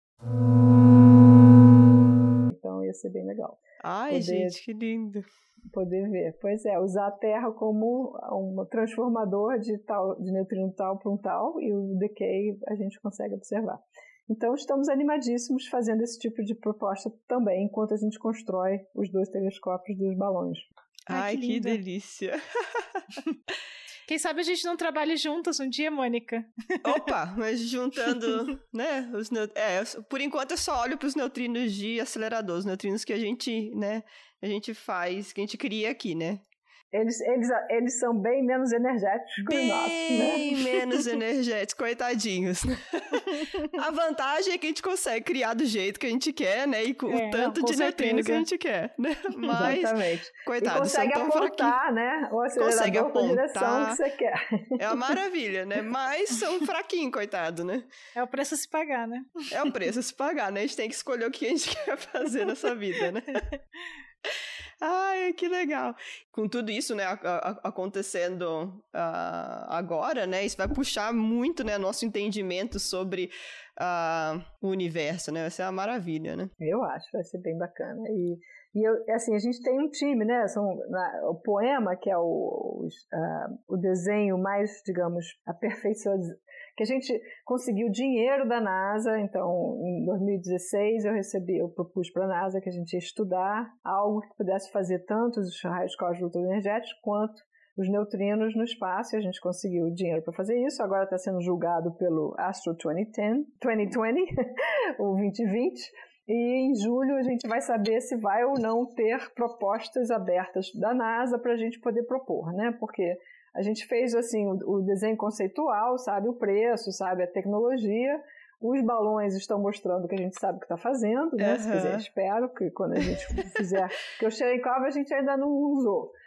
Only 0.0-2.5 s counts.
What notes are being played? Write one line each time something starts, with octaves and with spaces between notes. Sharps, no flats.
A#2 B3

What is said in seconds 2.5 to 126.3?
Então ia ser bem legal. Ai, poder, gente, que lindo! Poder ver. Pois é, usar a Terra como um transformador de, tal, de neutrino tal para um tal e o decay a gente consegue observar. Então, estamos animadíssimos fazendo esse tipo de proposta também, enquanto a gente constrói os dois telescópios dos balões. Ai, Ai que, que delícia! Quem sabe a gente não trabalhe juntas um dia, Mônica? Opa, mas juntando, né, os neut... é, por enquanto eu só olho para os neutrinos de acelerador, os neutrinos que a gente, né, a gente faz, que a gente cria aqui, né? Eles, eles, eles são bem menos energéticos que bem os nossos, né? Bem menos energéticos, coitadinhos. a vantagem é que a gente consegue criar do jeito que a gente quer, né? E com é, o tanto não, com de neutrino que a gente quer, né? Mas, Exatamente. coitado, e consegue apontar, né? O consegue apontar. direção que você quer. É uma maravilha, né? Mas são fraquinhos, coitado, né? É o preço a se pagar, né? É o preço a se pagar, né? A gente tem que escolher o que a gente quer fazer nessa vida, né? Ai, que legal. Com tudo isso, né, acontecendo uh, agora, né, isso vai puxar muito, né, nosso entendimento sobre uh, o universo, né, vai ser uma maravilha, né? Eu acho, vai ser bem bacana. E, e eu, assim, a gente tem um time, né, são, na, o poema, que é o, o, uh, o desenho mais, digamos, aperfeiçoado, que a gente conseguiu dinheiro da NASA, então em 2016 eu recebi, eu propus para a NASA que a gente ia estudar algo que pudesse fazer tanto os raios cósmicos energéticos quanto os neutrinos no espaço, e a gente conseguiu dinheiro para fazer isso. Agora está sendo julgado pelo Astro 2010, 2020, o 2020. E em julho a gente vai saber se vai ou não ter propostas abertas da NASA para a gente poder propor, né? Porque a gente fez assim o, desenho conceitual, sabe o preço, sabe a tecnologia. Os balões estão mostrando que a gente sabe o que está fazendo, né? Uhum. Se quiser, espero que quando a gente fizer. que o Cherenkov a gente ainda não usou.